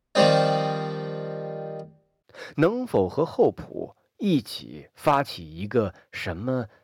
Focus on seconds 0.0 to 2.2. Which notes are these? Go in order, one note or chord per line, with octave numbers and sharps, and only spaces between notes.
D#3 F3 G3 C4 D#4